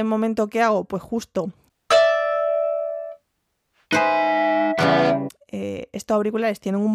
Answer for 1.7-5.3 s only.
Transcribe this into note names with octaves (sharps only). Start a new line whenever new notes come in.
D5 E5 E6
D#4 B4 C5 D#5 E5 G#5
E2 C#3 G3 B3 B4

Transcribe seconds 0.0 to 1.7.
momento que hago, pues justo